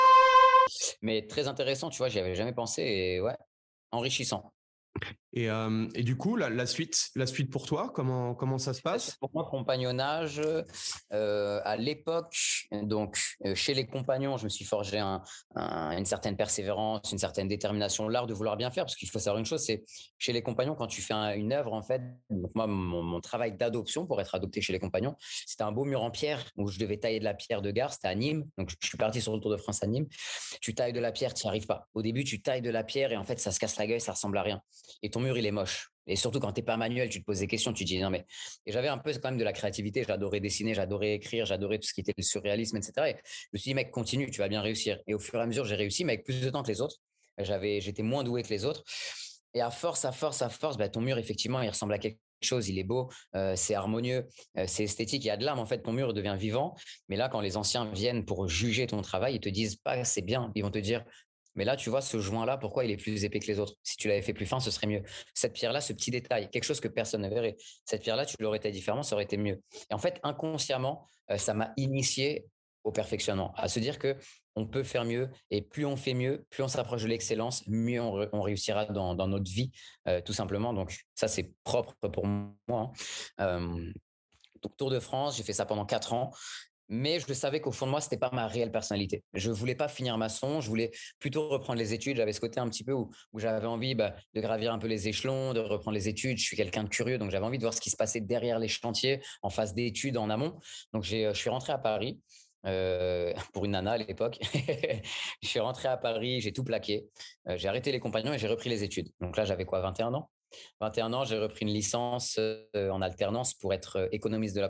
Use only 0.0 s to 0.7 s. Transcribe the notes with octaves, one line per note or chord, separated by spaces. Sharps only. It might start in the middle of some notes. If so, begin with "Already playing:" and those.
Already playing: C5